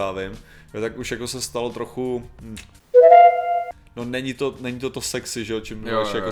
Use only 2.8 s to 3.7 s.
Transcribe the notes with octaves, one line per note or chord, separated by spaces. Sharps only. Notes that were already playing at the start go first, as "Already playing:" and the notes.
B4
E5
F5